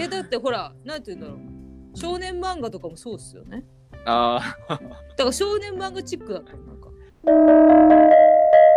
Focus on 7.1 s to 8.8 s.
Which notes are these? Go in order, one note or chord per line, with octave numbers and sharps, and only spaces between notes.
D#4 D5 E5
D5 E5
D#5 F5
D#5 F5
D#5 F5
D#5 F5